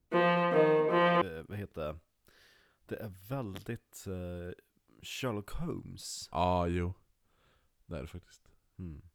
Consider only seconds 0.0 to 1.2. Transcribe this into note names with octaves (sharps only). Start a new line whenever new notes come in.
F3
D#3
F3